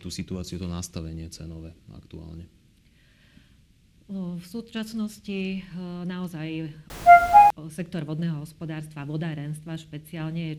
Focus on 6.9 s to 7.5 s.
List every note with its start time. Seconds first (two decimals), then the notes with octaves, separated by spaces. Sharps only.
7.06 F5
7.33 G#5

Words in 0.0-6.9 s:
tú situáciu, to nastavenie cenové aktuálne? V súčasnosti e, naozaj